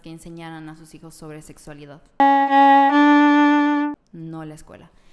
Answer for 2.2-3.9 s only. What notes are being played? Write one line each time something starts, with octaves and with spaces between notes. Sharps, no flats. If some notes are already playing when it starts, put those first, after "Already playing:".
Already playing: C#4
C#4
D4